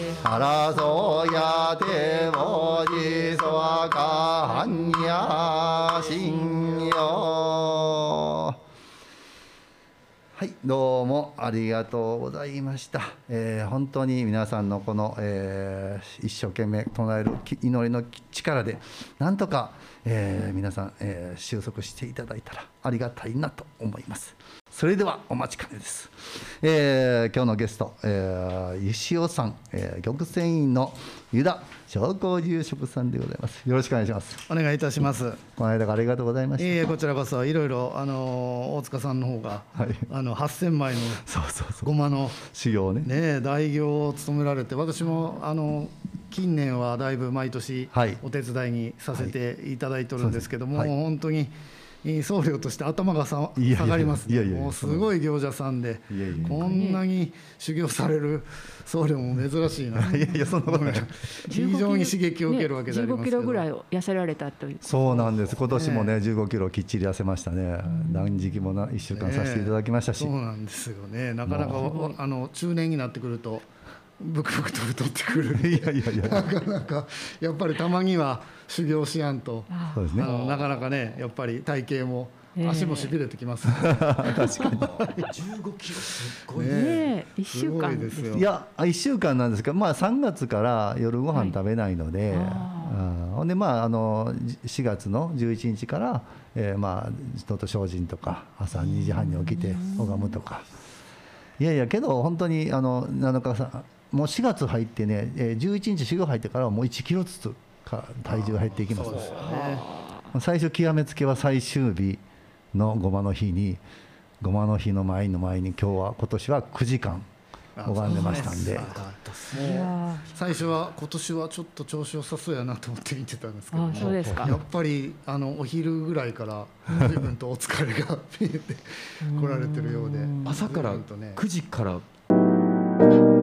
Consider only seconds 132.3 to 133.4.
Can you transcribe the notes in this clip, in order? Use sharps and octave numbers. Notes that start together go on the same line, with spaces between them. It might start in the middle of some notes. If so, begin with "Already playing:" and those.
Already playing: A2 F#3 B3 D#4 G4
B2 G3 A#3 D#4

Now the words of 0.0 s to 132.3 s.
はらそうやてもじそわかはんやしんよ。はいどうもありがとうございました、えー、本当に皆さんのこの、えー、一生懸命唱える祈りの力でなんとか、えー、皆さん、えー、収束していただいたらありがたいなと思います。それではお待ちかねです、えー、今日のゲスト、えー、石尾さん、えー、玉泉院の湯田商工住職さんでございます。よろしくお願いします。お願いいたします。この間ありがとうございました。いえこちらこそいろいろあの大塚さんの方が、はい、あの8000枚の ごまの修行ね。ね代行を務められて私もあの近年はだいぶ毎年お手伝いにさせていただいてるんですけども、はい、本当に僧侶として頭が下がります、ね、もうすごい行者さんでこんなに修行される僧侶も珍しいな。いやいやそんなことない。非常に刺激を受けるわけでありますけど、ね、15キロぐらい痩せられたというそうなんです。今年もね15キロきっちり痩せましたね。何時期もな1週間させていただきましたし、そうなんですよね。なかなかあの中年になってくるとブクブクと太ってくる。いやいやいや。なかなかやっぱりたまには修行しやんと。そうです、ね、なかなかねやっぱり体型も足もしびれてきます、ね、確かに。15キロすごい。ね1週間ですよ。いや1週間なんですけど、まあ、3月から夜ご飯食べないので、はい、ほんでまああの4月の11日から、えー、まあ人と精進とか朝2時半に起きて拝むとか。いやいやけど本当にあの7日さんもう4月入ってね、えー、11日修行入ってからはもう1キロずつか体重が減っていきます、ね、最初極めつけは最終日のごまの日に ごまの日の前の前に今日は今年は9時間 拝んでましたんで。最初は今年はちょっと調子良さそうやなと思って見てたんですけどそうですか。やっぱりあのお昼ぐらいから随分とお疲れが見えて 来られてるようで朝から9時から